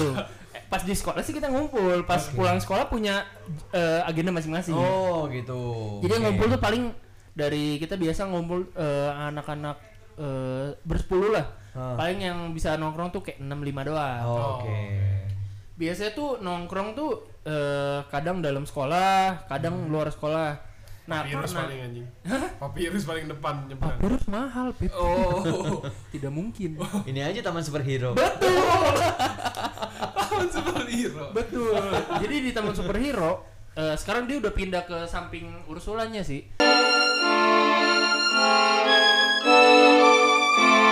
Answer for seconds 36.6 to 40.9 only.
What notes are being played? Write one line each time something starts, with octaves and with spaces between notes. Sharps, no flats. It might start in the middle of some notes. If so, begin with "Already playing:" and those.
Already playing: B3 D4 A4 F6
A3 D4 F4 A4
F6
A3 C4 G#4
G#6
B3 D4 A4 E6
D6
A3 C4 F4 A4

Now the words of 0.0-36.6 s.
Eh, Pas di sekolah sih kita ngumpul, pas Oke. pulang sekolah punya eh, agenda masing-masing. Oh, gitu. Jadi Oke. ngumpul tuh paling dari kita biasa ngumpul anak-anak eh, bersepuluh lah. Ah. Paling yang bisa nongkrong tuh kayak 6 5 doang. Oh, Oke. Biasanya tuh nongkrong tuh eh, kadang dalam sekolah, kadang luar sekolah. Nah, Papirus karena paling anjing. Papirus paling depan nyebrang. papirus mahal, Pip. Oh. Tidak mungkin. Ini aja taman superhero. Lawan superhero. Betul. Jadi di Taman Superhero eh, sekarang dia udah pindah ke samping Ursulanya sih.